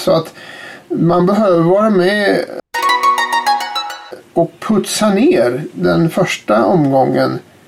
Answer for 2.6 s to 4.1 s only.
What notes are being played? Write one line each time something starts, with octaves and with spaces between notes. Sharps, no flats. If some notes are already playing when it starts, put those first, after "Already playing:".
B3 F#4 A#5 C#6
B5
C#6
A#5
A#5
G#5
F#5
E6
F#6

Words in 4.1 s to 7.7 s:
och putsa ner den första omgången.